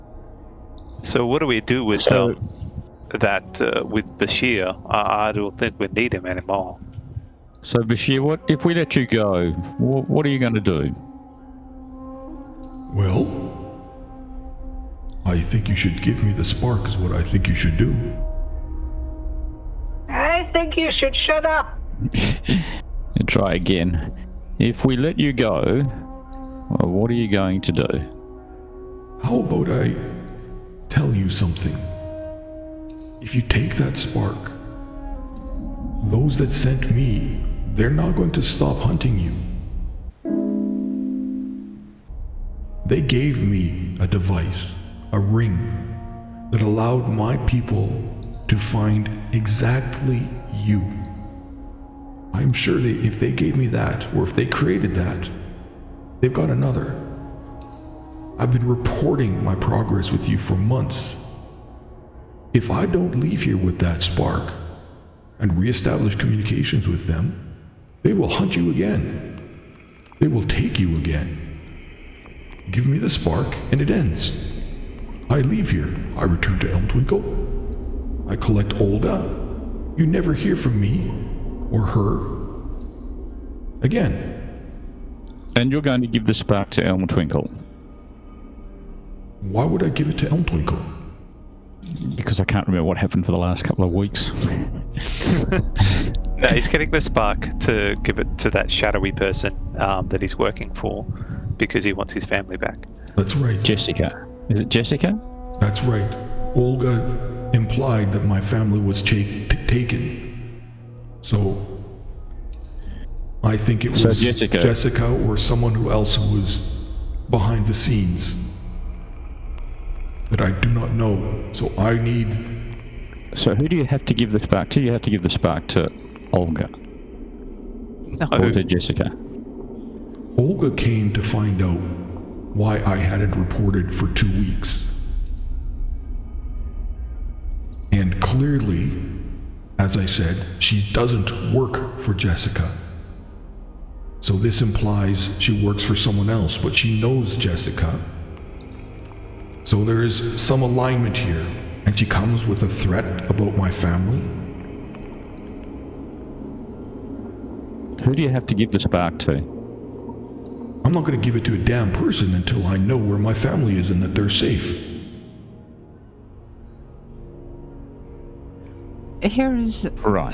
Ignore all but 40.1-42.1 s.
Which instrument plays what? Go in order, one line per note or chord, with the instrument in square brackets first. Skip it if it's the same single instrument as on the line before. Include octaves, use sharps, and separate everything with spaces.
[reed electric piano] G#3 D4 E4 [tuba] C4